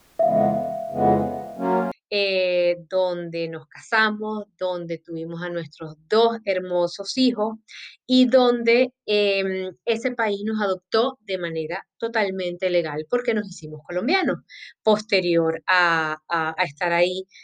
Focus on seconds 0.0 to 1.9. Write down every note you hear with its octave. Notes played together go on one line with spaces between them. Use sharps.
E5
F2 C#3 E3 G#3 B3 F5
F2 C#3 E3 G#3 B3
F#3 A#3 C#4 F4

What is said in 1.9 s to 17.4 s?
eh, donde nos casamos, donde tuvimos a nuestros dos hermosos hijos y donde em, ese país nos adoptó de manera totalmente legal porque nos hicimos colombianos, posterior a, estar ahí